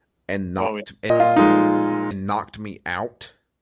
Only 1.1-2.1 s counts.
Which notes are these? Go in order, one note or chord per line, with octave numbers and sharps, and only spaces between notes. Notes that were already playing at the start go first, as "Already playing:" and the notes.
Already playing: A#2 D#5
F4
F3 G#3 D#4